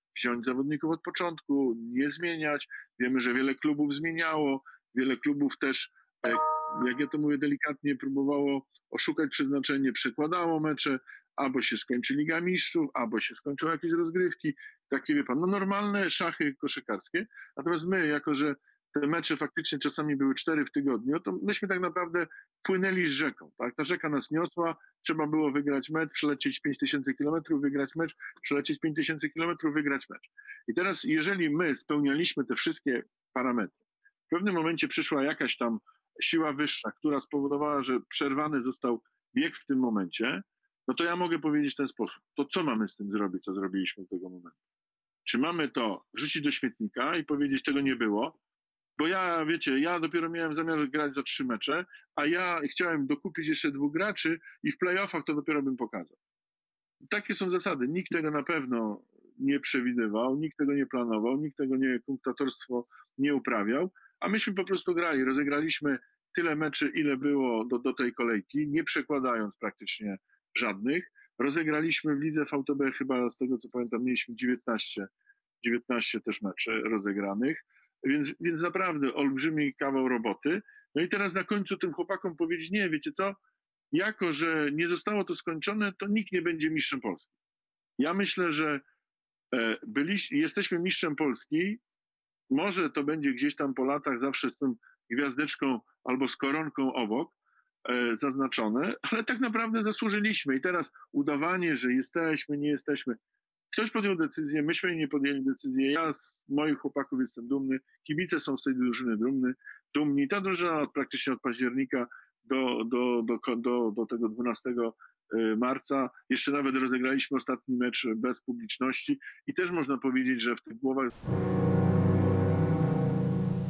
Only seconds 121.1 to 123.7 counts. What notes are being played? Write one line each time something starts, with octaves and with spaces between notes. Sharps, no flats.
G2 C3 D#3 E3 F#3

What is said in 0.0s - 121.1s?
wziąć zawodników od początku, nie zmieniać. Wiemy, że wiele klubów zmieniało, wiele klubów też, e, jak ja to mówię delikatnie, próbowało oszukać przeznaczenie, przekładało mecze, albo się skończy Liga Mistrzów, albo się skończą jakieś rozgrywki, takie wie pan, no normalne szachy koszykarskie. Natomiast my, jako że te mecze faktycznie czasami były cztery w tygodniu, to myśmy tak naprawdę płynęli z rzeką. Tak? Ta rzeka nas niosła, trzeba było wygrać mecz, przelecieć 5000 kilometrów, wygrać mecz, przelecieć 5000 kilometrów, wygrać mecz. I teraz, jeżeli my spełnialiśmy te wszystkie parametry, w pewnym momencie przyszła jakaś tam siła wyższa, która spowodowała, że przerwany został bieg w tym momencie, no to ja mogę powiedzieć w ten sposób. To co mamy z tym zrobić, co zrobiliśmy do tego momentu? Czy mamy to wrzucić do śmietnika i powiedzieć, tego nie było? Bo ja, wiecie, ja dopiero miałem zamiar grać za trzy mecze, a ja chciałem dokupić jeszcze dwóch graczy i w playoffach to dopiero bym pokazał. Takie są zasady. Nikt tego na pewno nie przewidywał, nikt tego nie planował, nikt tego nie, punktatorstwo nie uprawiał, a myśmy po prostu grali. Rozegraliśmy tyle meczy, ile było do, do tej kolejki, nie przekładając praktycznie żadnych. Rozegraliśmy w lidze VTB chyba, z tego co pamiętam, mieliśmy 19, 19 też meczy rozegranych, więc, więc naprawdę olbrzymi kawał roboty. No i teraz na końcu tym chłopakom powiedzieć, nie, wiecie co, jako że nie zostało to skończone, to nikt nie będzie mistrzem Polski. Ja myślę, że e, byli, jesteśmy mistrzem Polski, może to będzie gdzieś tam po latach zawsze z tą gwiazdeczką albo z koronką obok, e, zaznaczone, ale tak naprawdę zasłużyliśmy. I teraz udawanie, że jesteśmy, nie jesteśmy. Ktoś podjął decyzję, myśmy nie podjęli decyzję. Ja z moich chłopaków jestem dumny, kibice są z tej drużyny dumny, dumni. Ta drużyna od, praktycznie od października do, do, do, do, do tego 12 y, marca. Jeszcze nawet rozegraliśmy ostatni mecz bez publiczności i też można powiedzieć, że w tych głowach